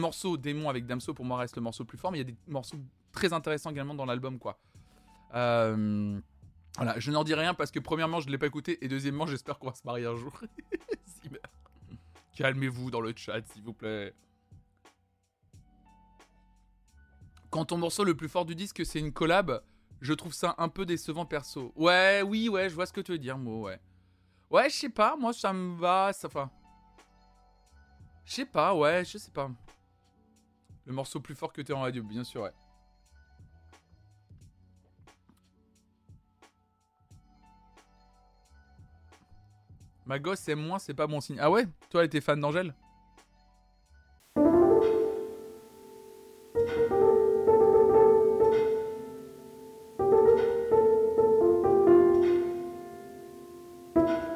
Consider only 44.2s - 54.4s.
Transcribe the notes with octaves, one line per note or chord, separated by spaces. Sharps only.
D4
E4
F4
G4
A4
A#4
A#4
G4
A4
A4
G4
A4
G4
A4
A4
G4
A4
A#4
A4
A4
F4
G4
F4
E4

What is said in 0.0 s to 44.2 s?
morceau Démon avec Damso pour moi reste le morceau le plus fort, mais il y a des morceaux très intéressant également dans l'album, quoi. Euh, voilà, je n'en dis rien parce que premièrement, je ne l'ai pas écouté et deuxièmement, j'espère qu'on va se marier un jour. Calmez-vous dans le chat, s'il vous plaît. Quand ton morceau le plus fort du disque, c'est une collab, je trouve ça un peu décevant perso. Ouais, oui, ouais, je vois ce que tu veux dire, moi, ouais. Ouais, je sais pas, moi ça me va, ça va. Je sais pas, ouais, je sais pas. Le morceau plus fort que t'es en radio, bien sûr, ouais. Ma gosse c'est moi, c'est pas bon signe. Ah ouais? Toi, était fan d'Angèle?